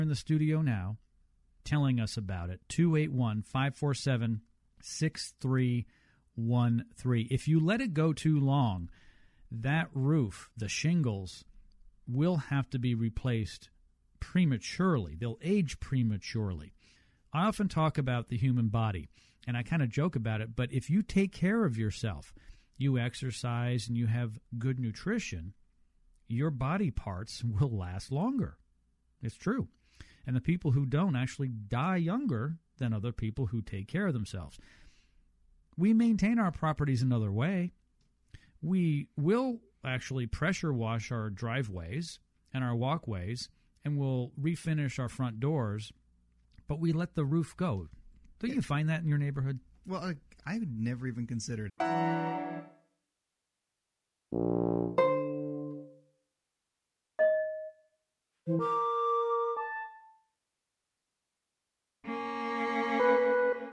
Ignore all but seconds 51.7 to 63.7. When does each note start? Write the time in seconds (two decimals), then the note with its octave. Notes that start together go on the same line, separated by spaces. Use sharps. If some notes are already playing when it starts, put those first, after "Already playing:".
51.80 E3 F#3 D4 E4 F#5 A#5
54.32 A#1
54.98 D3 C5
57.19 D#5
58.47 E3 C5
58.59 A#4 D6
59.57 A5
62.06 A#3 C#4
63.00 B4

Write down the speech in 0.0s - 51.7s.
in the studio now telling us about it. 281 547 6313. If you let it go too long, that roof, the shingles, will have to be replaced prematurely. They'll age prematurely. I often talk about the human body, and I kind of joke about it, but if you take care of yourself, you exercise, and you have good nutrition, your body parts will last longer. It's true. And the people who don't actually die younger than other people who take care of themselves. We maintain our properties another way we will actually pressure wash our driveways and our walkways and we'll refinish our front doors, but we let the roof go. Don't you find that in your neighborhood? Well, I, I never even considered